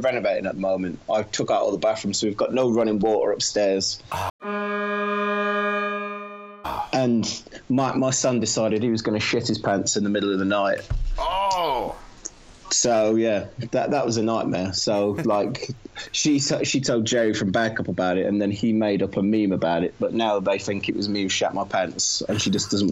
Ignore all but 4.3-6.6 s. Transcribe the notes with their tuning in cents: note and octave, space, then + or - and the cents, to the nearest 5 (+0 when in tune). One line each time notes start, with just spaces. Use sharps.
G#3 -15 D#5 -45